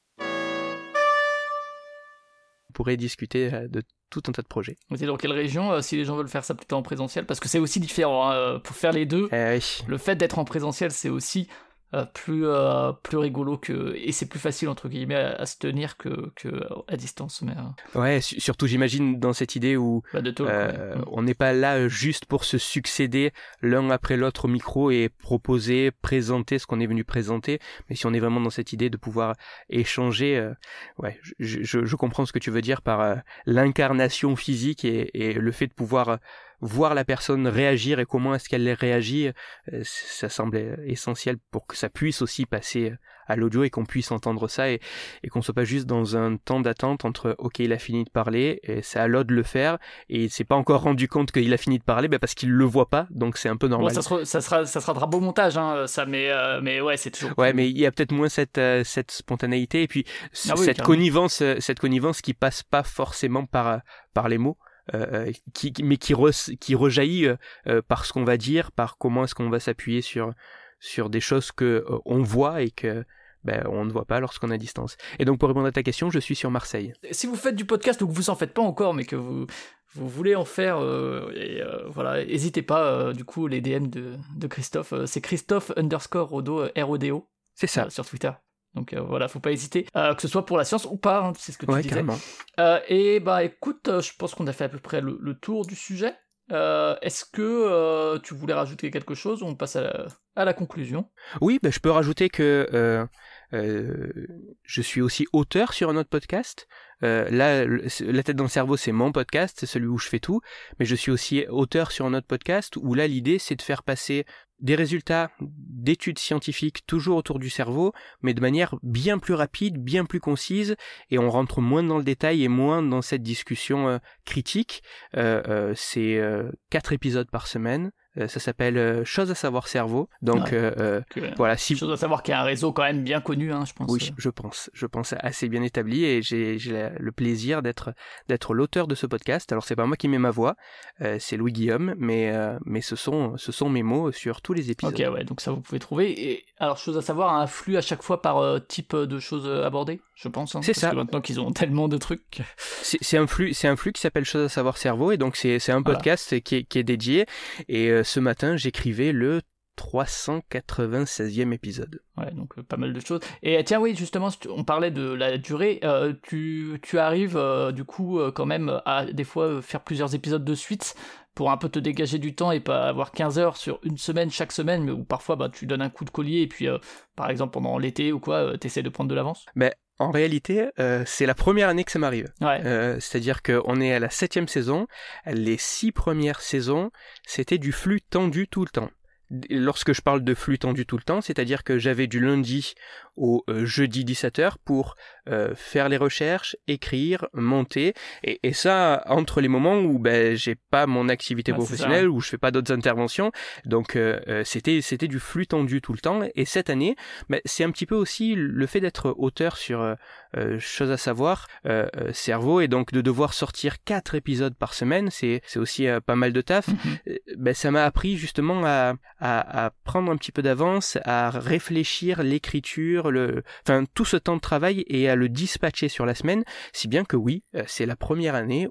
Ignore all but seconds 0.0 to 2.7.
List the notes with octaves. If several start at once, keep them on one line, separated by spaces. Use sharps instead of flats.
A2 E3 G3 B3 C#5
D5